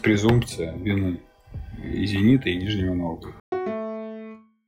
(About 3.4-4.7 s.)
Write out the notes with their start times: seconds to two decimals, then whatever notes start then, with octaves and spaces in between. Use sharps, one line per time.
3.52 F#4
3.66 A3